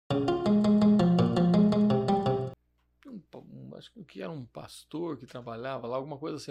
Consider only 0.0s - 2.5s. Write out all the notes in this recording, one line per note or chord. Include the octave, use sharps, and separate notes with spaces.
C#3
F4
G#3
G#3
G#3
F3
A#2
F3
G#3
G#3
C3
G3
C3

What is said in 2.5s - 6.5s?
Um, um, acho que era um pastor que trabalhava lá, alguma coisa assim.